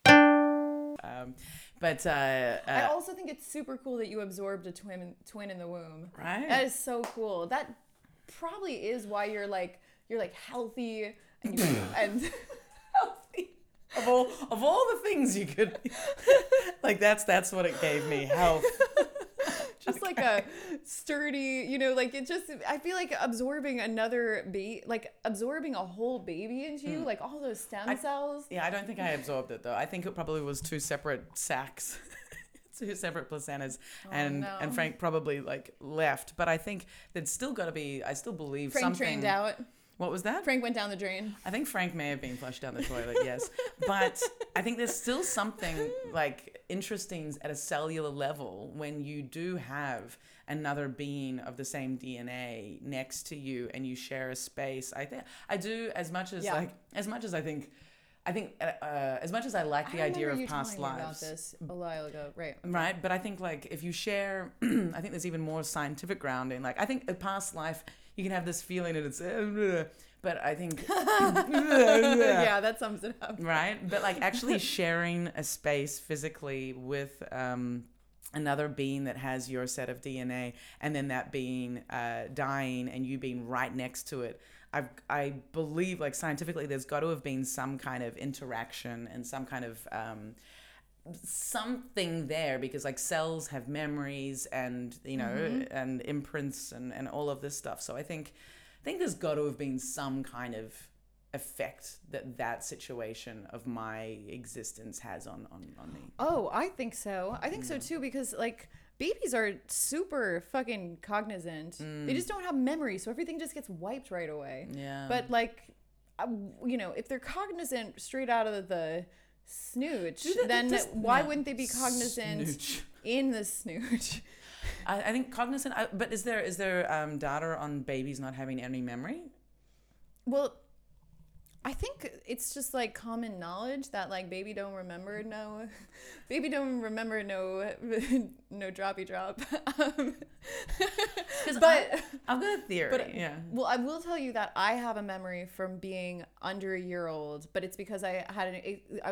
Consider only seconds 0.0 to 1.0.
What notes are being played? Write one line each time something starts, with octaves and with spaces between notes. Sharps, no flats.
D4 G5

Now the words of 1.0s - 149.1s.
Um, but uh, I uh also think it's super cool that you absorbed a twin twin in the womb. right. That is so cool. That probably is why you're like you're like healthy and you and healthy. Of all of all the things you could, like that's that's what it gave me health. just like a sturdy, you know, like it just I feel like absorbing another baby like absorbing a whole baby into you, hmm. like all those stem cells. Yeah, I don't think I absorbed it though. I think it probably was two separate sacs. two separate placentas oh, and no. and Frank probably like left but I think there's still got to be I still believe Frank something drained out. what was that Frank went down the drain. I think Frank may have been flushed down the toilet, yes. But I think there's still something like interesting at a cellular level when you do have another being of the same DNA next to you and you share a space. I think I do as much as Yeah. like as much as I think I think uh, uh, as much as I like the I idea of past lives. about this a while ago, right? Right, but I think like if you share, I think there's even more scientific grounding. Like I think a past life, you can have this feeling and it's, uh, but I think, yeah, that sums it up. right, but like actually sharing a space physically with um, another being that has your set of DNA, and then that being uh, dying and you being right next to it. I I believe like scientifically, there's got to have been some kind of interaction and some kind of um, something there because like cells have memories and you know Mm-hmm. and imprints and and all of this stuff so i think i think there's got to have been some kind of effect that that situation of my existence has on on, on me Oh, I think so. I think so Mm. too because like babies are super fucking cognizant. They just don't have memory, so everything just gets wiped right away. Mm. Yeah. But like, you know, if they're cognizant straight out of the snooch, then does- why yeah. wouldn't they be cognizant Snooch. in the snooch? I, I think cognizant I, but is there is there um, data on babies not having any memory Well, I think it's just like common knowledge that like baby don't remember no, baby don't remember no, no droppy drop. Um, but i've got a theory but yeah well, I will tell you that I have a memory from being under a year old, but it's because I had an I